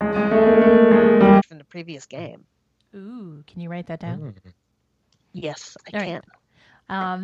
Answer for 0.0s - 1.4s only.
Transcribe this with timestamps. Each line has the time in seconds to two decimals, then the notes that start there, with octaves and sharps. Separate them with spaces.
0.01 G#3
0.16 G#3
0.31 A3
0.47 A#3
0.61 A3
0.91 G#3
1.21 G3